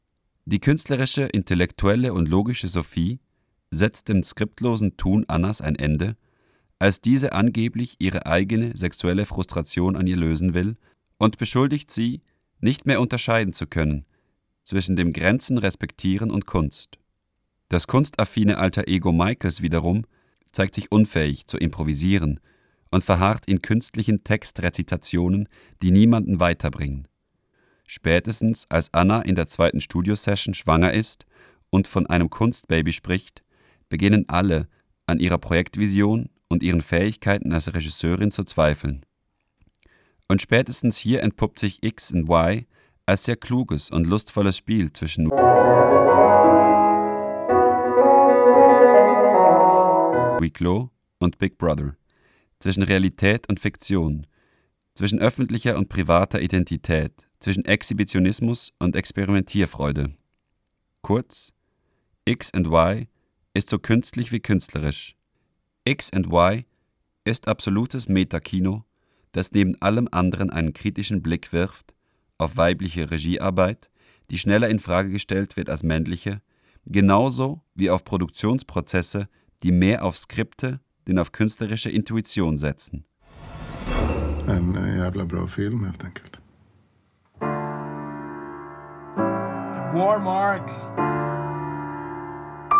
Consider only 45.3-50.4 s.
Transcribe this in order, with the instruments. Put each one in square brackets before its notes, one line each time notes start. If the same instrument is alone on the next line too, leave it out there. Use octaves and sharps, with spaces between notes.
[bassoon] C#3
[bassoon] B2 [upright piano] F#4
[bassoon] G#2
[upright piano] B4
[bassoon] B2
[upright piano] C#5
[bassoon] C#3
[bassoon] C#3 [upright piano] C#5
[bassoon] F#3 [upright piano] B4
[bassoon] G#3
[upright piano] G#4
E4
[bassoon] B3 [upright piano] F#4
[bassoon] B3
B3
C#4
B3
B3
[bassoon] C#4 [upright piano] G#4
[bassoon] B3
B3
G#3
B3
G#3
F#3
E3
F#3
E3
[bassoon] B2 [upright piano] B4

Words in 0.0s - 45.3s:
Die künstlerische, intellektuelle und logische Sophie setzt dem skriptlosen Tun Annas ein Ende, als diese angeblich ihre eigene sexuelle Frustration an ihr lösen will und beschuldigt sie, nicht mehr unterscheiden zu können zwischen dem Grenzen respektieren und Kunst. Das kunstaffine alter Ego Michaels wiederum zeigt sich unfähig zu improvisieren und verharrt in künstlichen Textrezitationen, die niemanden weiterbringen. Spätestens als Anna in der zweiten Studiosession schwanger ist und von einem Kunstbaby spricht, beginnen alle an ihrer Projektvision und ihren Fähigkeiten als Regisseurin zu zweifeln. Und spätestens hier entpuppt sich X und Y als sehr kluges und lustvolles Spiel zwischen